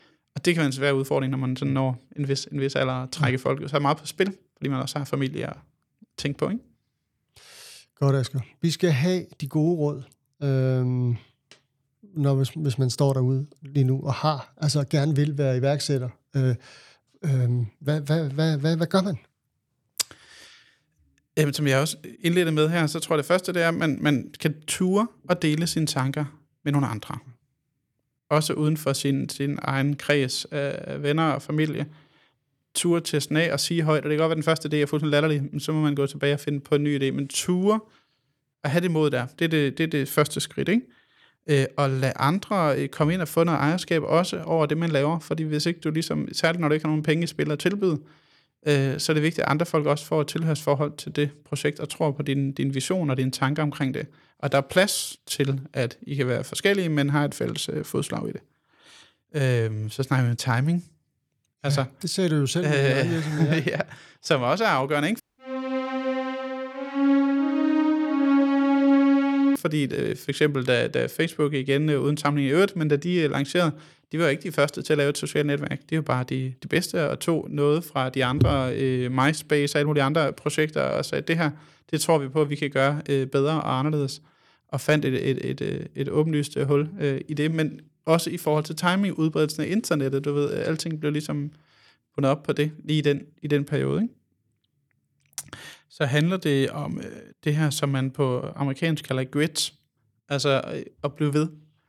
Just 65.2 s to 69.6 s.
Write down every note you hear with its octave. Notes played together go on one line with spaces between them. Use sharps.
C4
C#4
D#4
C#4